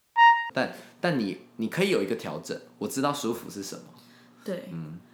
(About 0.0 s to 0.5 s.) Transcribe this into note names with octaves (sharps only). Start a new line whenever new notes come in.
A#5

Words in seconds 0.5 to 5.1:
但但你你可以有一个调整，我知道舒服是什么。对，嗯，